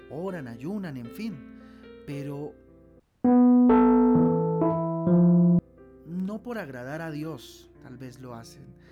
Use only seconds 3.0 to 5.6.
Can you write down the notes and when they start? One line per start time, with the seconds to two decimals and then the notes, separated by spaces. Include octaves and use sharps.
3.25 B3
3.69 A4
4.15 E3
4.61 E4
5.07 F3